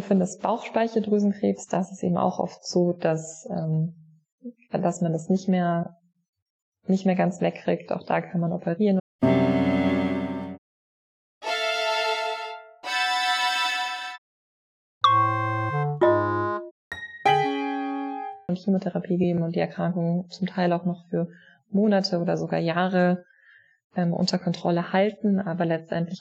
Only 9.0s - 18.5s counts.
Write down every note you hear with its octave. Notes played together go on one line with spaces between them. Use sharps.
F#2 C3 F#3 G3
A4 E5 F5
F#5 B5 E6 G6 A6
A2 C5 C#6
D3
G#2 G#3 F4 D#5
A#6
D3 G#4 G5 B6 F#7
C#4